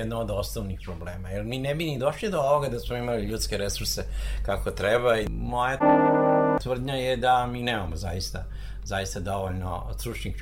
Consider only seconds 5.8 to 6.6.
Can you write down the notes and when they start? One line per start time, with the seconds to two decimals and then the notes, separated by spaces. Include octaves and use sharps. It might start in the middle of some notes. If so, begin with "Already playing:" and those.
Already playing: D#3 G3 C4 D4
6.11 D4